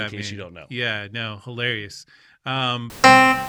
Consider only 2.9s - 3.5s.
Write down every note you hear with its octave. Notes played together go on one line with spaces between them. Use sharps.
C4